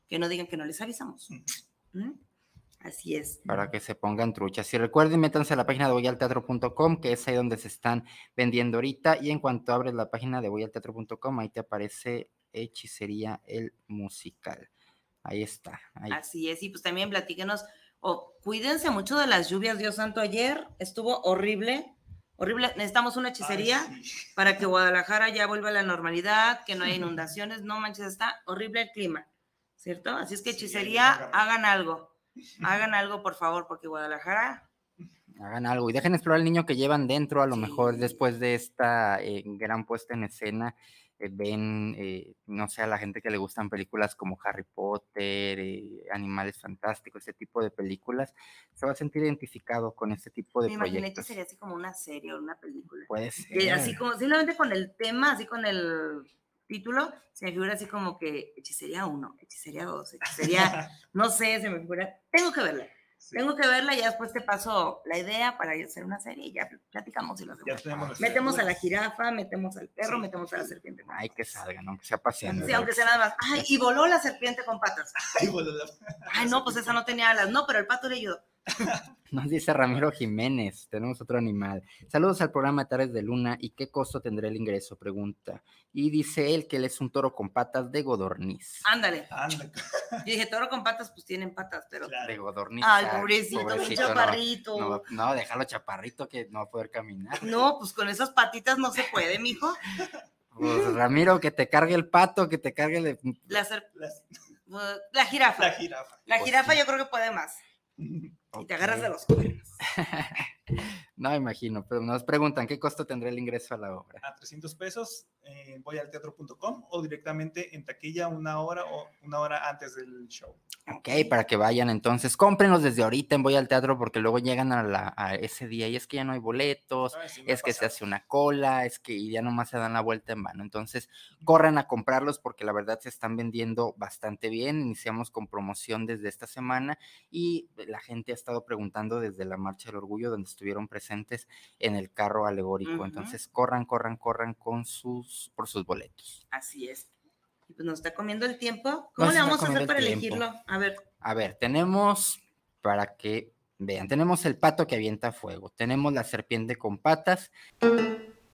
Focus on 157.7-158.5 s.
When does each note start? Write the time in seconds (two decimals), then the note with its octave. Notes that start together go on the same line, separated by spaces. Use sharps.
157.82 A#3
157.98 A3